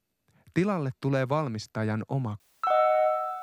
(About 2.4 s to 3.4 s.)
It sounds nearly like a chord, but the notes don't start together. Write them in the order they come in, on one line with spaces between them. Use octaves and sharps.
E6 F#5 D#5